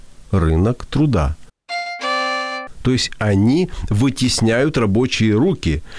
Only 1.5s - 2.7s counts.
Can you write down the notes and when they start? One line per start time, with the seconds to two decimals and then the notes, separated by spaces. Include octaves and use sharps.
1.69 F5
2.00 C4 D5